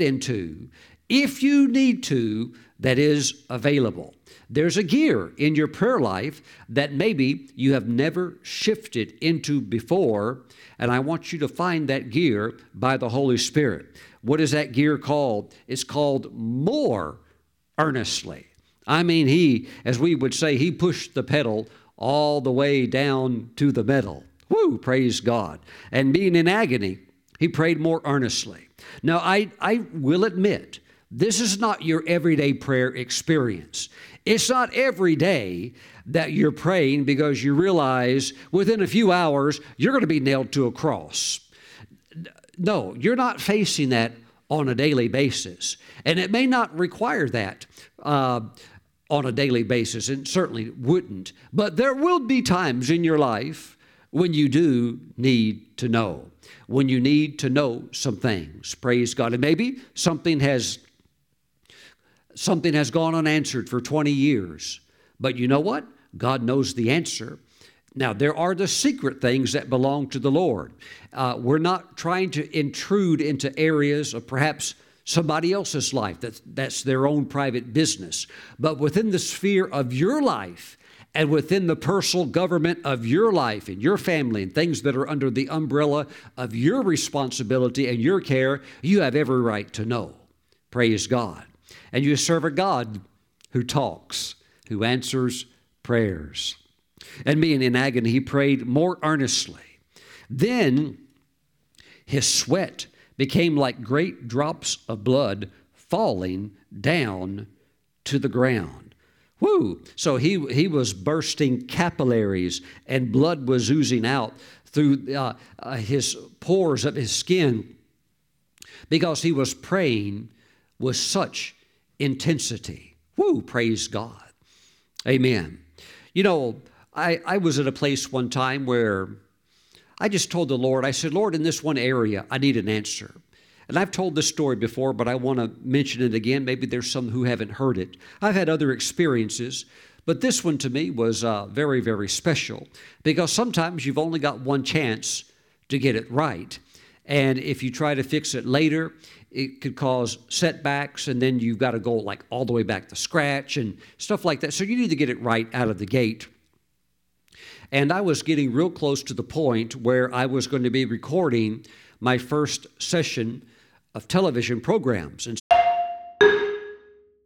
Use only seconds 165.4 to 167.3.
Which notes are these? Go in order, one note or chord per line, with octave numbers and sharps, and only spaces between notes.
F5
G#4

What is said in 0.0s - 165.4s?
into if you need to that is available. There's a gear in your prayer life that maybe you have never shifted into before, and I want you to find that gear by the Holy Spirit. What is that gear called? It's called more earnestly. I mean, he, as we would say, he pushed the pedal all the way down to the metal. Woo, praise God. And being in agony, he prayed more earnestly. Now, I, I will admit, this is not your everyday prayer experience. It's not every day that you're praying because you realize within a few hours you're going to be nailed to a cross. No, you're not facing that on a daily basis. And it may not require that uh, on a daily basis, and certainly wouldn't. But there will be times in your life when you do need to know, when you need to know some things. Praise God. And maybe something has something has gone unanswered for 20 years. But you know what? God knows the answer. Now, there are the secret things that belong to the Lord. Uh, we're not trying to intrude into areas of perhaps somebody else's life, that, that's their own private business. But within the sphere of your life, and within the personal government of your life and your family and things that are under the umbrella of your responsibility and your care, you have every right to know. Praise God and you serve a God who talks, who answers prayers. And being in agony, he prayed more earnestly. Then his sweat became like great drops of blood falling down to the ground. Whoo! So he, he was bursting capillaries and blood was oozing out through uh, uh, his pores of his skin because he was praying with such intensity. Woo! Praise God. Amen. You know, I, I was at a place one time where I just told the Lord, I said, Lord, in this one area, I need an answer. And I've told this story before, but I want to mention it again. Maybe there's some who haven't heard it. I've had other experiences, but this one to me was uh, very, very special because sometimes you've only got one chance to get it right. And if you try to fix it later, it could cause setbacks, and then you've got to go like all the way back to scratch and stuff like that. So you need to get it right out of the gate. And I was getting real close to the point where I was going to be recording my first session of television programs. And